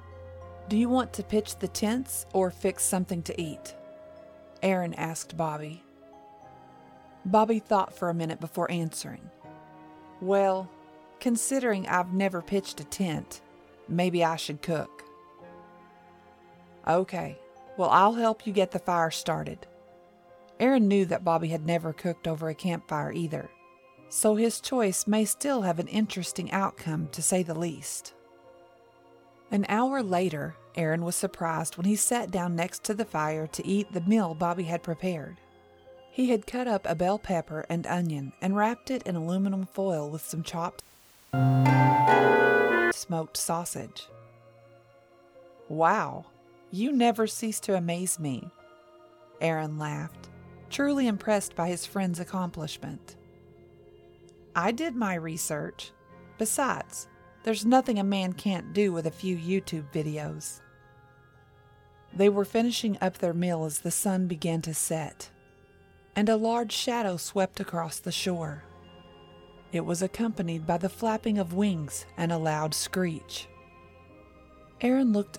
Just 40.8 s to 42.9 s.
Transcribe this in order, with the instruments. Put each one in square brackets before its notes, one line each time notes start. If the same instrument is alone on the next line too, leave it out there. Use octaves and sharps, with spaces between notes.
[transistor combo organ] C3 F5
[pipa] D4 G4
[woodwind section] C2 A#3 B4 [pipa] C4 D4 G#5 [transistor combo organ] G#4
[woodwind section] F4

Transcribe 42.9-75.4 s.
smoked sausage. Wow, you never cease to amaze me. Aaron laughed truly impressed by his friend's accomplishment. I did my research. Besides, there's nothing a man can't do with a few YouTube videos. They were finishing up their meal as the sun began to set, and a large shadow swept across the shore. It was accompanied by the flapping of wings and a loud screech. Aaron looked